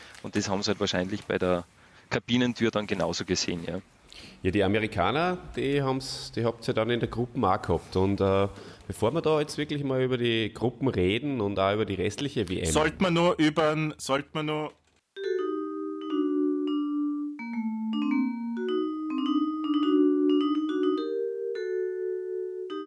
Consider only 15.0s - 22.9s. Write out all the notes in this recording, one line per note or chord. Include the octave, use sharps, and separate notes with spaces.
G4
F#4 A4
D#4 G4
D#4
D4 F#4
D4
A#3
A3
D4
C4
A#3
F#4
D#4
C4
D4
D#4
D4
D#4
D4 F#4
D4
D#4
D#4
D4 F#4
D#4
G4 A#4
F#4 A4
D#4 G4